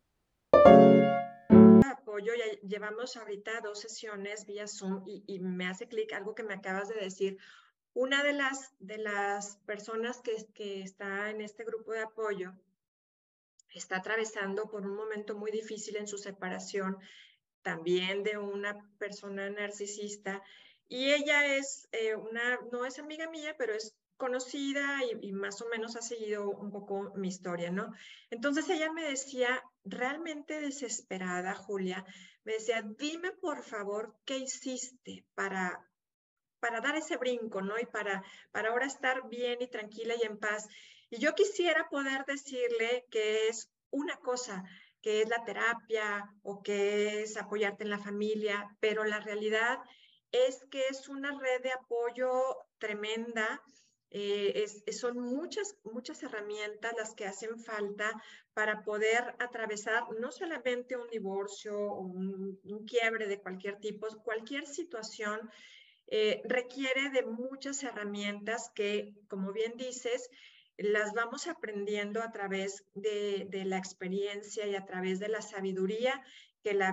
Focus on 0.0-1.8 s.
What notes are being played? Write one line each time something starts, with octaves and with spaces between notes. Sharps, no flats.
D5
C#3 F#3 A3 C#5 F5
A2 F#3 A3